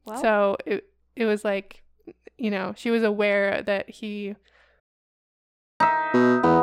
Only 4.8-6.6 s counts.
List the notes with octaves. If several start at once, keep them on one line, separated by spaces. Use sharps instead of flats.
D#4 E5
B2
E2 B3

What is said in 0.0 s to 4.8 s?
So it it was like, you know, she was aware that he